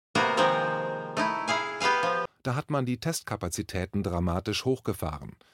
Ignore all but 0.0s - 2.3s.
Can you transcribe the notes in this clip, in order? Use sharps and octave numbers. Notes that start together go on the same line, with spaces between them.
C3 A#3 B3 F#4 A#4
D#3 F3 G#3 C4 F#4 A#4
A3 D#4 E4
E4 G#4 F5 G#5
B3 G4 B4 F5 G#5
F3